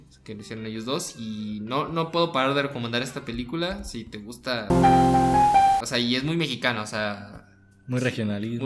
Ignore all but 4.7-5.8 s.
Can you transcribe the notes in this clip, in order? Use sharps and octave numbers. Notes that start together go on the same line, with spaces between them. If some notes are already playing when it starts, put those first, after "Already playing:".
Already playing: C2 C3 F3
G5
G5
G#5
G5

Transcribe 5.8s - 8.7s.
O sea, y es muy mexicana. O sea. Muy regionalismo.